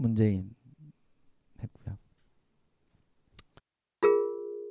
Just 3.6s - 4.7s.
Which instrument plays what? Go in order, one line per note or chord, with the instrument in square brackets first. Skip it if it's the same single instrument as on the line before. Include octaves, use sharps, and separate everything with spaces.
[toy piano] F4 G#4 A#4